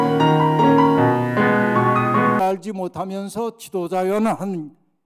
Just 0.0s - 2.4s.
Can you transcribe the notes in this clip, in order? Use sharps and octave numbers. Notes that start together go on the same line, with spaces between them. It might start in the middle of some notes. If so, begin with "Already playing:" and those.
Already playing: D#3 A#3 C#4 F#5 B5
D#3 A#5
B5
A#3 C#4 A#5
B5
B2
G#3 B3
B2 C#6
D#6
G#3 B3 C#6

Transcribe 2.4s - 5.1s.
알지 못하면서 지도자연한